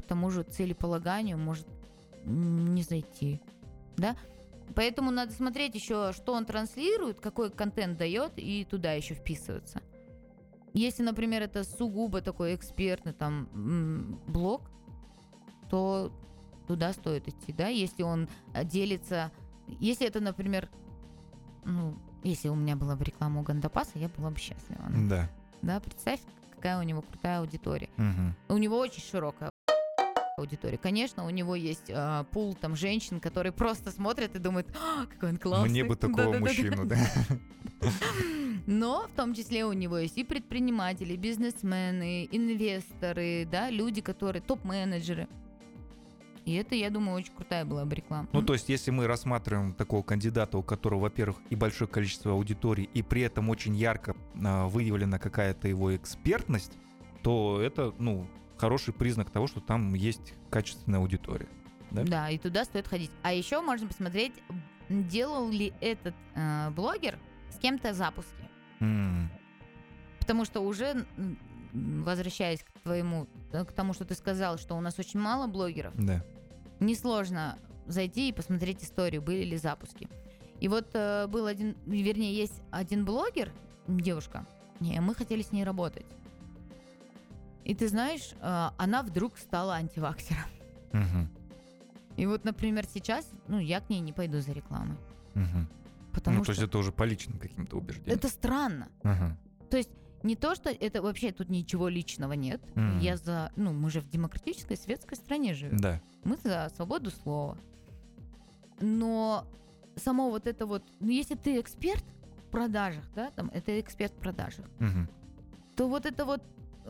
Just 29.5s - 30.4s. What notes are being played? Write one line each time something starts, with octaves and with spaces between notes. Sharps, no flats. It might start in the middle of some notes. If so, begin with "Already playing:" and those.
D#5
F#4 G5
F#5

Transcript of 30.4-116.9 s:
аудитория. Конечно, у него есть а, пул там женщин, которые просто смотрят и думают, «А, какой он классный. Мне бы такого Да-да-да-да. мужчину, да. Но в том числе у него есть и предприниматели, бизнесмены, инвесторы, да, люди, которые топ-менеджеры. И это, я думаю, очень крутая была бы реклама. Ну, то есть, если мы рассматриваем такого кандидата, у которого, во-первых, и большое количество аудитории, и при этом очень ярко а, выявлена какая-то его экспертность, то это, ну, хороший признак того, что там есть качественная аудитория. да? Да, и туда стоит ходить. А еще можно посмотреть, делал ли этот э, блогер с кем-то запуски. М, Потому что уже, возвращаясь к твоему, э, к тому, что ты сказал, что у нас очень мало блогеров, Да. Несложно зайти и посмотреть историю, были ли запуски. И вот э, был один, вернее, есть один блогер, девушка, не, мы хотели с ней работать. И ты знаешь, э, она вдруг стала антиваксером. Мгм. И вот, например, сейчас, ну, я к ней не пойду за рекламой. Мгм. Потому Ну, то что есть это уже по личным каким-то убеждениям. это странно. Ага. То есть не то, что это вообще тут ничего личного нет. Мгм. Я за, ну, мы же в демократической светской стране живем. Да. Мы за свободу слова. Но само вот это вот, ну, если ты эксперт в продажах, да, там, это эксперт в продажах, Мгм. то вот это вот